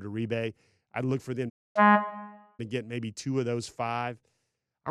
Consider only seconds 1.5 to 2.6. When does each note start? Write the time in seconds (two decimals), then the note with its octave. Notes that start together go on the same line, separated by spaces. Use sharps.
1.77 G#3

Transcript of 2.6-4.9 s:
to get maybe two of those five. I